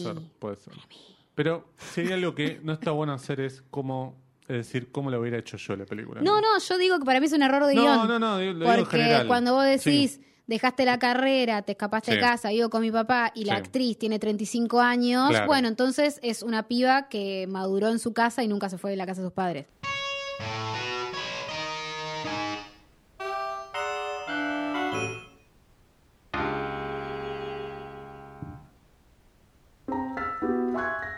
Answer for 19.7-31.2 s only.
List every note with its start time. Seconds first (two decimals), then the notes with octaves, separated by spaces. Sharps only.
19.84 C#5
20.40 A2
20.74 F#4 B4
21.14 B4 C#5
21.49 A#4 D#5
22.25 D#4 G#5
23.20 G4 E5
23.74 G#4 D5 F#5 A#5 C6 E6 E7 G7
24.27 E3 D4 F5 F#6 G6
24.74 F#4 F5 B5
24.92 A1 F#3 A4 D#7 E7 G7
26.34 C#2 A#3 D4 F4 G4 G#4 D#5
29.88 C4 A#5
30.17 E6 F6 A6 B6
30.42 B3 E4 F#4 G4
30.74 E5 G#5 C6 C#6 F#6 G#6
31.02 A#6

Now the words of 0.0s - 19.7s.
ser, puede ser. Pero si hay algo que no está bueno hacer es cómo, es decir, cómo lo hubiera hecho yo la película. No, no, yo digo que para mí es un error de No, guion. no, no, digo- lo digo en Porque general. cuando vos decís, Sí. dejaste la carrera, te escapaste Sí. de casa, vivo con mi papá y la Sí. actriz tiene 35 años, Claro. bueno, entonces es una piba que maduró en su casa y nunca se fue de la casa de sus padres.